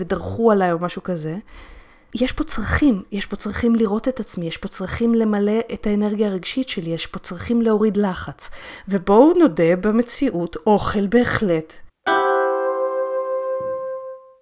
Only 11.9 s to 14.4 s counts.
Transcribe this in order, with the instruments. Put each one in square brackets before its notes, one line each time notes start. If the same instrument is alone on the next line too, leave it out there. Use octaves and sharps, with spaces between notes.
[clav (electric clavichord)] E4 G4 F#5 [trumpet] C5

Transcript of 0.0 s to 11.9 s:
ודרכו עליי או משהו כזה. יש פה צרכים, יש פה צרכים לראות את עצמי, יש פה צרכים למלא את האנרגיה הרגשית שלי, יש פה צרכים להוריד לחץ. ובואו נודה במציאות, אוכל בהחלט